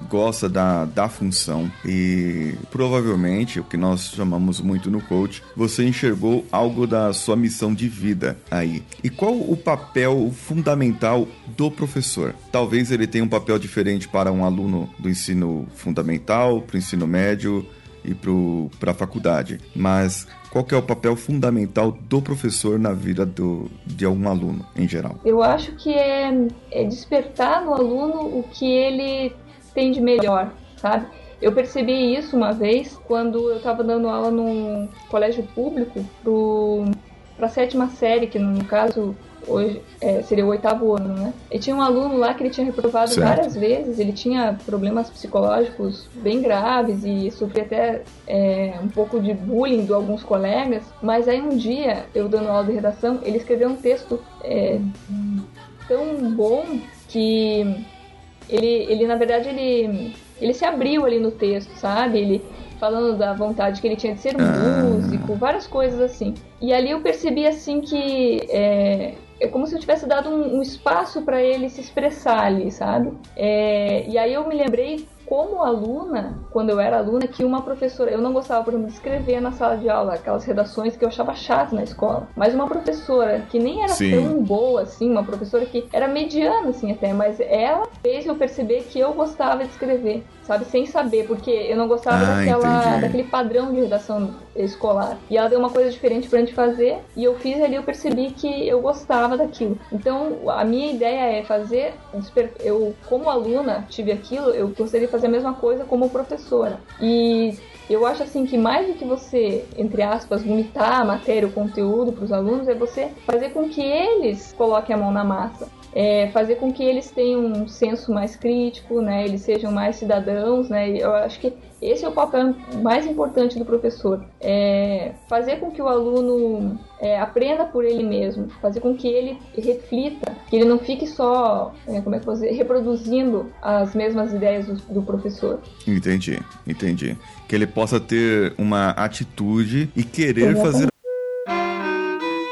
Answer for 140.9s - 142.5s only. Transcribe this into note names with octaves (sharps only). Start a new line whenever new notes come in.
B4
G3 F4 F5
D#4 F#4
E4 B4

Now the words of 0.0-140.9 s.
gosta da, da função e provavelmente o que nós chamamos muito no coach, você enxergou algo da sua missão de vida aí. E qual o papel fundamental do professor? Talvez ele tenha um papel diferente para um aluno do ensino fundamental, para o ensino médio e para a faculdade, mas qual é o papel fundamental do professor na vida do, de algum aluno em geral? Eu acho que é, é despertar no aluno o que ele tem de melhor, sabe? Eu percebi isso uma vez quando eu estava dando aula num colégio público para a sétima série, que no caso hoje é, seria o oitavo ano, né? E tinha um aluno lá que ele tinha reprovado certo. várias vezes, ele tinha problemas psicológicos bem graves e sofria até é, um pouco de bullying de alguns colegas, mas aí um dia, eu dando aula de redação, ele escreveu um texto é, tão bom que ele, ele na verdade, ele, ele se abriu ali no texto, sabe? Ele falando da vontade que ele tinha de ser ah. músico, várias coisas assim. E ali eu percebi assim que é, é como se eu tivesse dado um, um espaço para ele se expressar ali, sabe? É, e aí eu me lembrei como aluna, quando eu era aluna, que uma professora, eu não gostava, por exemplo, de escrever na sala de aula, aquelas redações que eu achava chato na escola, mas uma professora que nem era Sim. tão boa assim, uma professora que era mediana assim até, mas ela fez eu perceber que eu gostava de escrever, sabe, sem saber, porque eu não gostava ah, daquela, daquele padrão de redação escolar. E ela deu uma coisa diferente pra gente fazer, e eu fiz ali, eu percebi que eu gostava daquilo. Então, a minha ideia é fazer, eu como aluna tive aquilo, eu gostaria fazer a mesma coisa como professora. E eu acho assim que mais do que você, entre aspas, vomitar a matéria, o conteúdo para os alunos, é você fazer com que eles coloquem a mão na massa. É fazer com que eles tenham um senso mais crítico, né? Eles sejam mais cidadãos, né? Eu acho que esse é o papel mais importante do professor. É fazer com que o aluno é, aprenda por ele mesmo, fazer com que ele reflita, que ele não fique só, é, como é que eu dizer, reproduzindo as mesmas ideias do, do professor. Entendi, entendi. Que ele possa ter uma atitude e querer fazer